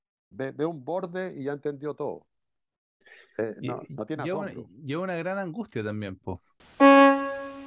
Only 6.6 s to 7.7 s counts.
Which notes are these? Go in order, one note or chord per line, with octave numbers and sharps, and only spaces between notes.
C#4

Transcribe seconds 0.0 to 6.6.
Ve, ve un borde y ya entendió todo. Eh, no, y- no tiene lleva una, lleva una gran angustia también, pues.